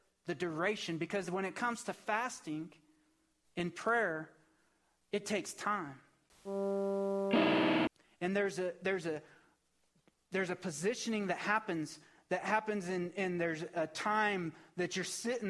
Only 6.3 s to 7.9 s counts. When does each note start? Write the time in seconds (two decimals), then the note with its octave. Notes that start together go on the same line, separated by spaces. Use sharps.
6.47 G3
7.33 A#3 D#4 E4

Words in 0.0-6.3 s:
the duration? Because when it comes to fasting in prayer, it takes time.